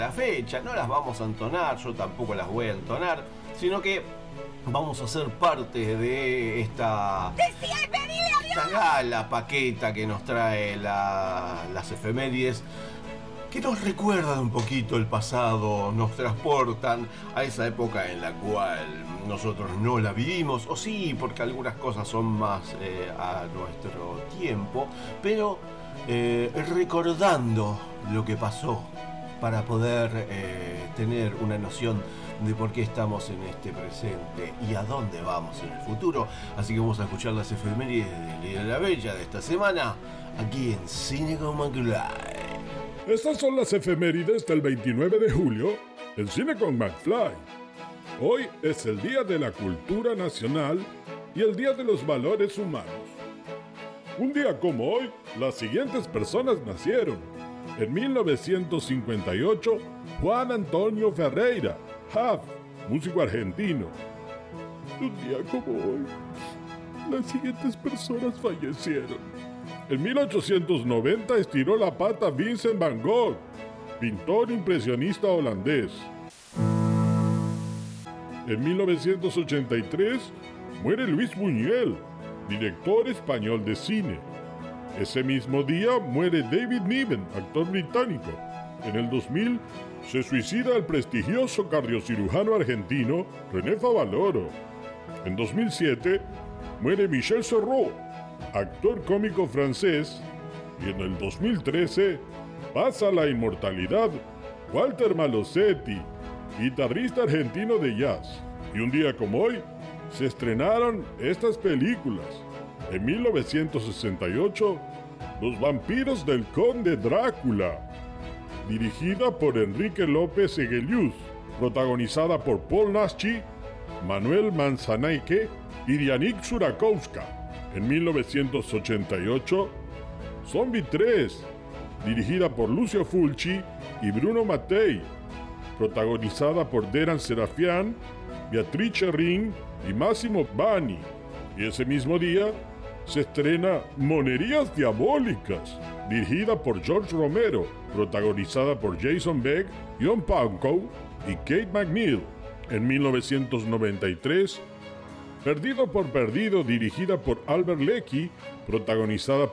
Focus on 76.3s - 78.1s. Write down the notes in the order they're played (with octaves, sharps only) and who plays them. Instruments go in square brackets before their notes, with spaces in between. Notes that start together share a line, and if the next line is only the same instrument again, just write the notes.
[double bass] A2 E3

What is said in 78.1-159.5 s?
En 1983 muere Luis Buñuel, director español de cine. Ese mismo día muere David Niven, actor británico. En el 2000 se suicida el prestigioso cardiocirujano argentino René Favaloro. En 2007 muere Michel Serrault, actor cómico francés y en el 2013 pasa a la inmortalidad Walter Malosetti, guitarrista argentino de jazz. Y un día como hoy se estrenaron estas películas. En 1968, Los vampiros del conde Drácula, dirigida por Enrique López Egelius, protagonizada por Paul Naschi, Manuel Manzanaike y Dianik Surakowska. En 1988, Zombie 3, dirigida por Lucio Fulci y Bruno Mattei, protagonizada por Deran Serafian, Beatrice Ring y Massimo Bani. Y ese mismo día se estrena Monerías Diabólicas, dirigida por George Romero, protagonizada por Jason Beck, John Pankow y Kate McNeil. En 1993, Perdido por Perdido, dirigida por Albert Leckie, protagonizada